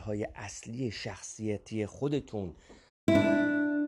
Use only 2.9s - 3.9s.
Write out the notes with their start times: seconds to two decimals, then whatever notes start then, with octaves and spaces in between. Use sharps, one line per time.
3.08 E4
3.15 D4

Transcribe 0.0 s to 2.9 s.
های اصلی شخصیتی خودتون